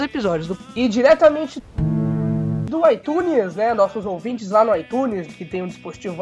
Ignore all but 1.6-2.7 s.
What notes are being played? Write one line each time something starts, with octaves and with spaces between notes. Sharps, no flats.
A2 D#3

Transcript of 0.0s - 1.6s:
os episódios. Do... E diretamente